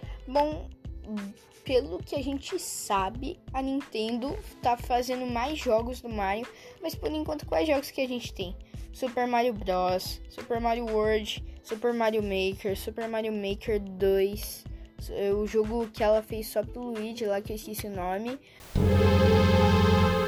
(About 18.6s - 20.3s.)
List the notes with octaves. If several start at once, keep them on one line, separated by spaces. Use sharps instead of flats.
F1 G2 G#4 A4 C5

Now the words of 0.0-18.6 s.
Bom, pelo que a gente sabe, a Nintendo tá fazendo mais jogos do Mario, mas por enquanto quais jogos que a gente tem? Super Mario Bros, Super Mario World, Super Mario Maker, Super Mario Maker 2, é o jogo que ela fez só pro Luigi lá, que eu esqueci o nome,